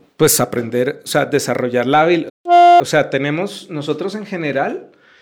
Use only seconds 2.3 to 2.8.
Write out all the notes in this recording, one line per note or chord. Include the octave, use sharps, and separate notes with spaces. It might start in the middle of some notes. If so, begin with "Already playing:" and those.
F4